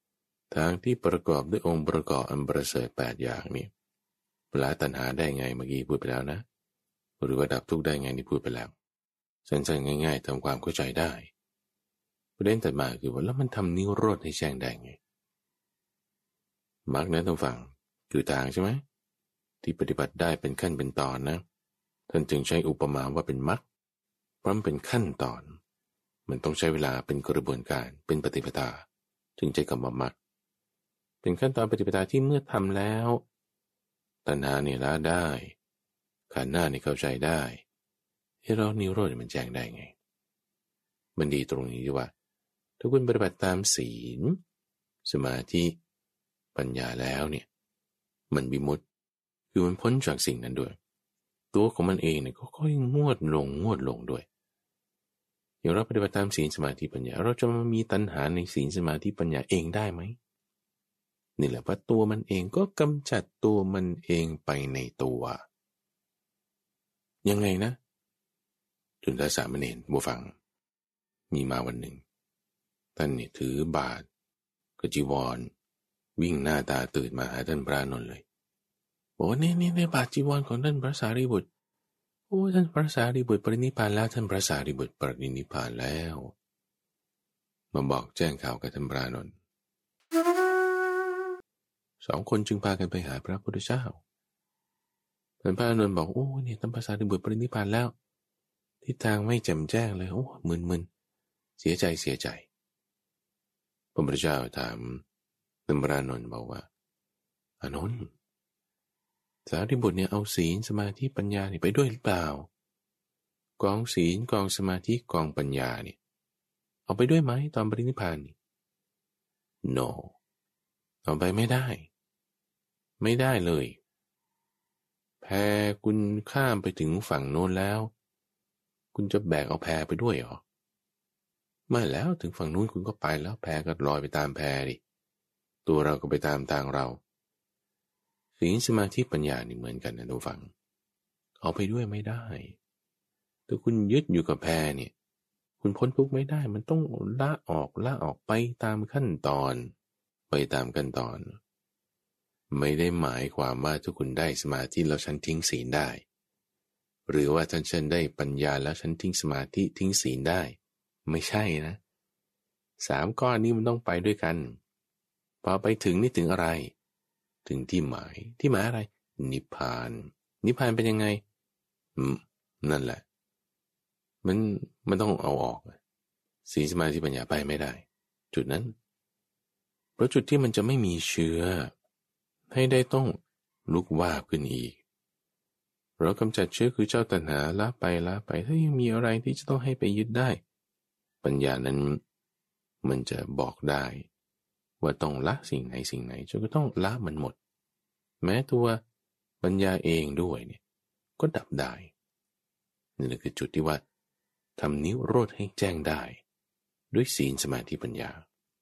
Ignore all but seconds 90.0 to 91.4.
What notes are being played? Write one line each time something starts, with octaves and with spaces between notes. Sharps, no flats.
E4
F4
F#4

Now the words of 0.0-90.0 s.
ทางที่ประกอบด้วยองค์ประกอบอันประเสริฐแปดอย่างนี้ละตัณหาได้ไงเมื่อกี้พูดไปแล้วนะหรือว่าดับทุกข์ได้ไงนี่พูดไปแล้วสั้นๆง่าย ๆทำความเข้าใจได้ประเด็นต่อมาคือว่าแล้วมันทำนิโรธให้แจ้งได้ไงมรรคนะท่านฟังคือทางใช่ไหมที่ปฏิบัติได้เป็นขั้นเป็นตอนนะท่านจึงใช้อุปมาว่าเป็นมรรคพราะมันเป็นขั้นตอนมันต้องใช้เวลาเป็นกระบวนการเป็นปฏิปทาจึงใจคำว่ามรรคเป็นขั้นตอนปฏิปทาที่เมื่อทำแล้วตัณหาเนี่ยละได้ขันหน้าเนี่ยเข้าใจได้เฮ้เรานิโรธมันแจ้งได้ไงมันดีตรงนี้ที่ว่าถ้าคุณปฏิบัติตามศีลสมาธิปัญญาแล้วเนี่ยมันบิมุตคือมันพ้นจากสิ่งนั้นด้วยตัวของมันเองเนี่ยก็ค่อยงวดลงงวดลงด้วยอย่างเราปฏิบัติตามศีลสมาธิปัญญา เราจะมามีตัณหาในศีลสมาธิปัญญาเองได้ไหมนี่แหละว่าตัวมันเองก็กำจัดตัวมันเองไปในตัวยังไงนะจุนทสามเณรบูฟังมีมาวันหนึ่งท่านนี่ถือบาทกจีวรวิ่งหน้าตาตื่นมาหาท่านพระนนท์เลยบอกว่านี่นี่ในบาทจีวรของท่านพระสารีบุตรโอ้ท่านพระสารีบุตรปรินิพานแล้วท่านพระสารีบุตรปรินิพานแล้วมาบอกแจ้งข่าวกับท่านพระนนท์